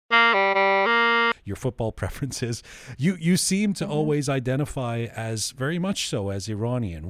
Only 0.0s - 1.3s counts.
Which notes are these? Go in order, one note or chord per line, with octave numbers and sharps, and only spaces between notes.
A#3
G3
G3
A#3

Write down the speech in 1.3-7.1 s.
your football preferences. You you seem to always identify as very much so as Iranian.